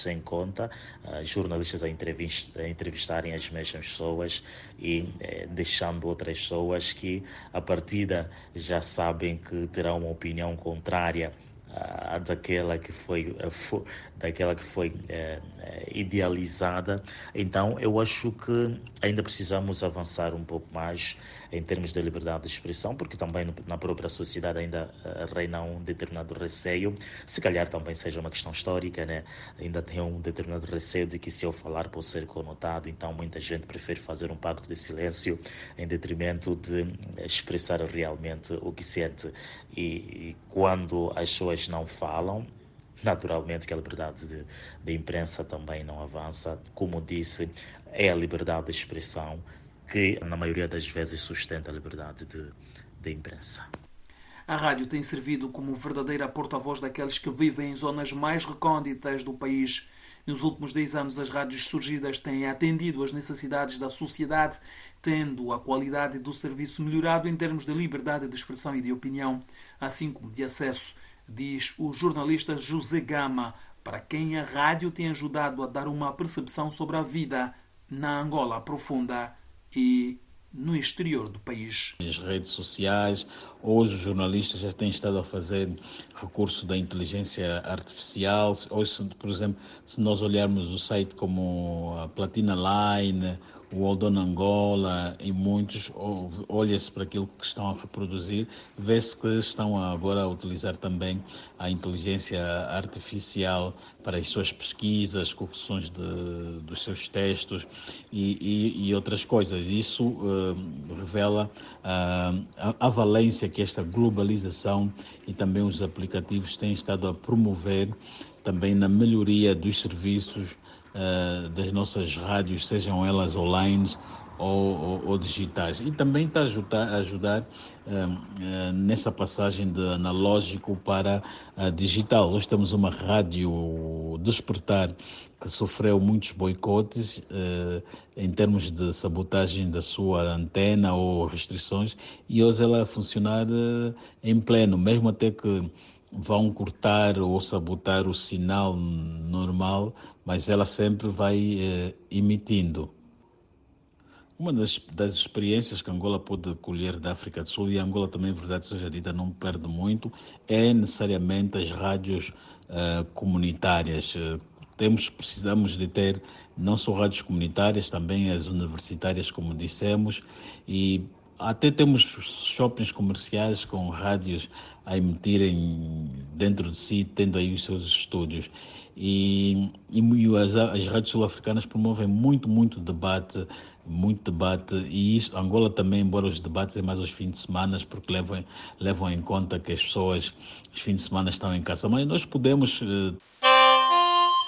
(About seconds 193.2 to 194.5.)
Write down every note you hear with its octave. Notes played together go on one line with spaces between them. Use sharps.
C4 D5 C6
F4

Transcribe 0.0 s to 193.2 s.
sem conta, uh, jornalistas a, entrevist a, entrevistarem as mesmas pessoas e eh, deixando outras pessoas que, a partida, já sabem que terão uma opinião contrária uh, daquela que foi, daquela que foi idealizada. Então, eu acho que ainda precisamos avançar um pouco mais em termos de liberdade de expressão, porque também na própria sociedade ainda reina um determinado receio, se calhar também seja uma questão histórica, né? ainda tem um determinado receio de que se eu falar posso ser conotado, então muita gente prefere fazer um pacto de silêncio em detrimento de expressar realmente o que sente. E, e quando as pessoas não falam, naturalmente que a liberdade de, de, imprensa também não avança. Como disse, é a liberdade de expressão que, na maioria das vezes, sustenta a liberdade de, de imprensa. A rádio tem servido como verdadeira porta-voz daqueles que vivem em zonas mais recônditas do país. Nos últimos 10 anos, as rádios surgidas têm atendido às necessidades da sociedade, tendo a qualidade do serviço melhorado em termos de liberdade de expressão e de opinião, assim como de acesso diz o jornalista José Gama, para quem a rádio tem ajudado a dar uma percepção sobre a vida na Angola profunda e no exterior do país. As redes sociais, hoje os jornalistas já têm estado a fazer recurso da inteligência artificial. Hoje, por exemplo, se nós olharmos o site como a Platina Line, o Oldon Angola e muitos, olha-se para aquilo que estão a reproduzir, vê-se que estão agora a utilizar também a inteligência artificial para as suas pesquisas, correções de, dos seus textos e, e, e outras coisas. Isso uh, revela uh, a, a valência que esta globalização e também os aplicativos têm estado a promover também na melhoria dos serviços uh, das nossas rádios, sejam elas online ou, ou, ou digitais. E também está a ajudar, ajudar uh, uh, nessa passagem de analógico para digital. Hoje temos uma rádio despertar que sofreu muitos boicotes em termos de sabotagem da sua antena ou restrições e hoje ela funcionar em pleno, mesmo até que vão cortar ou sabotar o sinal normal, mas ela sempre vai eh, emitindo. Uma das, das, experiências que Angola pode colher da África do Sul, e Angola também, verdade seja dita, não perde muito, é necessariamente as rádios uh, comunitárias. Temos, precisamos de ter não só rádios comunitárias, também as universitárias, como dissemos, e até temos shoppings comerciais com rádios a emitirem dentro de si, tendo aí os seus estúdios. E, e as, as rádios sul-africanas promovem muito, muito debate, muito debate, e isso, Angola também, embora os debates é mais aos fins de semana, porque levam, levam em conta que as pessoas, os fins de semana estão em casa, mas nós podemos uh,